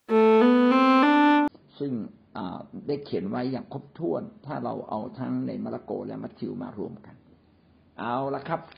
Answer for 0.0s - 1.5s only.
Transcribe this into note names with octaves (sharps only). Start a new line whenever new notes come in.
A3
B3
C4
D4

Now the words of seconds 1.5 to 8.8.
ซึ่งได้เขียนไว้อย่างครบถ้วน ถ้าเราเอาทั้งในมาระโกและมัทธิวมารวมกันเอาละครับ